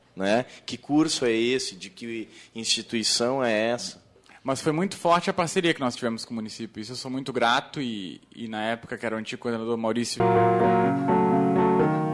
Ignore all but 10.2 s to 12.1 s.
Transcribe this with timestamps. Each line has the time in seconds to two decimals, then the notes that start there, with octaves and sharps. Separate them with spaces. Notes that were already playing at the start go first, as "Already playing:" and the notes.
Already playing: A#2 F#3 A#3
10.36 A#2
10.60 F#3 A#3
10.84 C#3
11.08 F#3 A3
11.31 C#3
11.56 F#3 A3
11.79 D#3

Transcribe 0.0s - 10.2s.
Né? Que curso é esse? De que instituição é essa? Mas foi muito forte a parceria que nós tivemos com o município. Isso eu sou muito grato e, e na época que era o antigo coordenador Maurício